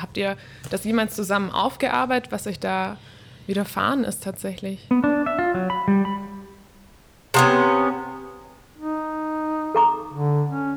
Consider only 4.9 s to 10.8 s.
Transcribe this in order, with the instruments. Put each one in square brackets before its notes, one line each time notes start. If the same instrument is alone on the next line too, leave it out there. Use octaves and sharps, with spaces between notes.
[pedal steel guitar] B3
D4
E5
F4
F#3
B5
G3
B5
[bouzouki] C3 B3 C#4
[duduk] D#4
[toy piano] A4 A#5 D6
[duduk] D3
C#4